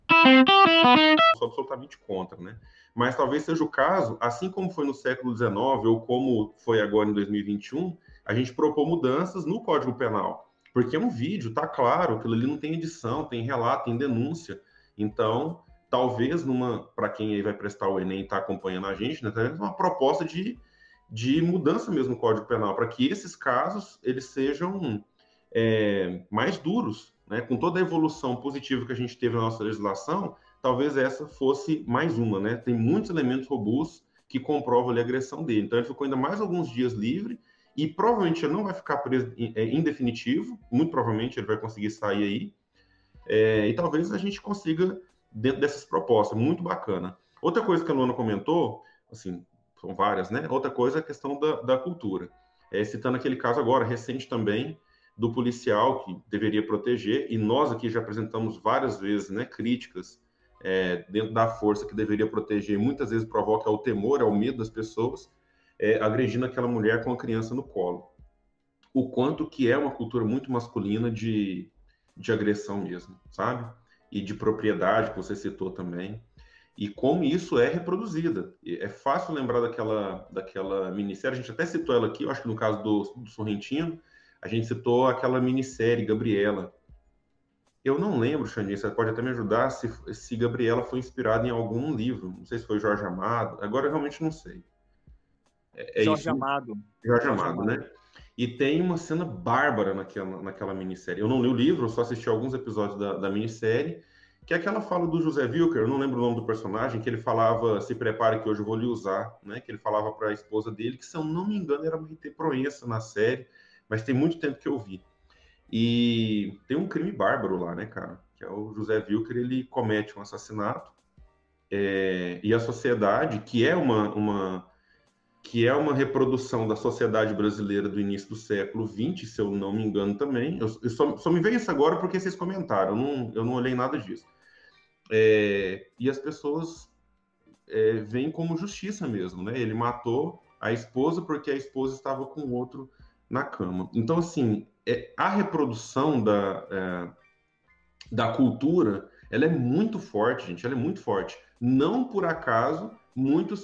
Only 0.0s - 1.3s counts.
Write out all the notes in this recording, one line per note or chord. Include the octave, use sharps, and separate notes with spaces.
E4
C4
G4
E4
B3
D#4
E5